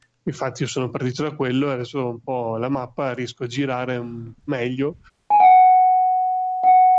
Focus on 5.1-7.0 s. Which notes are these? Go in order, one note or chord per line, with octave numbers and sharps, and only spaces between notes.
G#5
F#5
F#5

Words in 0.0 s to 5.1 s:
infatti io sono partito da quello e adesso un po' la mappa riesco a girare meglio,